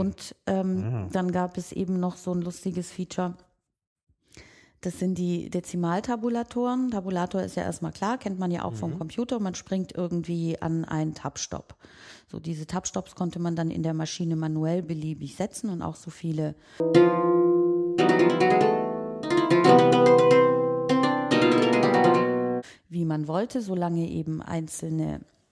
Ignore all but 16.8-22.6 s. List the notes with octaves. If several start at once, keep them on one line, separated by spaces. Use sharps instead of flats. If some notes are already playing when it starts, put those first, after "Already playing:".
Already playing: E3 D#4
F3 F4
E3 F#3 G3 B3 D#4 F#4
F#3 F#4
F3 F4
E4
F#3 F#4
G#3 G#4
A3 A4
D#4
F4
E4
F3 F4
C3 E3 F#3 G3 B3 F#4
B3 B4
B3 B4
C5
B4
C4 C5
C4 C5
D4 D5
B2 G3 A#3 D#4 D#5
F4 F5
E4 E5
A#3 A4 A#4
G#3 G#4
G3 G4
F#3 F#4
F3 F4
F#3 F#4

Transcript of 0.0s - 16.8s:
Und ähm, Ja. dann gab es eben noch so ein lustiges Feature. Das sind die Dezimaltabulatoren. Tabulator ist ja erstmal klar, kennt man ja auch vom Computer. Man springt irgendwie an einen Tabstopp. So diese Tabstops konnte man dann in der Maschine manuell beliebig setzen und auch so viele,